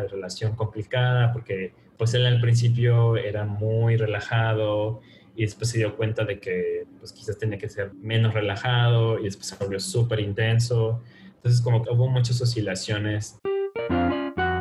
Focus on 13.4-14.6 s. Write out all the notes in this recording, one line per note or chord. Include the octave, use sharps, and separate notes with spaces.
G4
A#4 D5
F2 C4 D4 F4 C5 F5
C#4 F4 D5
F2 F#4 F#5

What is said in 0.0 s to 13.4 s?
relación complicada porque pues él al principio era muy relajado y después se dio cuenta de que pues quizás tenía que ser menos relajado y después se volvió súper intenso. Entonces como que hubo muchas oscilaciones